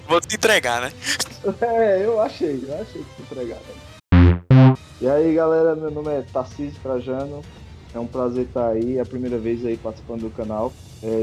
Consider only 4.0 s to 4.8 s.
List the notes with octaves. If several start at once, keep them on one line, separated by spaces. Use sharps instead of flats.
F2
C3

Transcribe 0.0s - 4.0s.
vou te entregar, né? É, eu achei, eu achei que te entregar. Né?